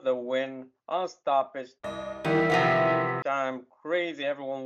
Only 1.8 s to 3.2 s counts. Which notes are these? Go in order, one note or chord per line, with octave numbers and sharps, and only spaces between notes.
C2 D#5
E2 D#3 E3 G3 E5
C3 F3 B3